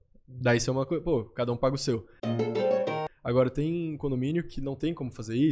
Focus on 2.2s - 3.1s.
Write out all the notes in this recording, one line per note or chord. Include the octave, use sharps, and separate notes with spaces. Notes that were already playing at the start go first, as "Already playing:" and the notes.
A#2 D#5
A4
G3 C4 A4
C#5
D#3 A#4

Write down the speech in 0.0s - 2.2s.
Daí isso é uma coisa, pô, cada um paga o seu.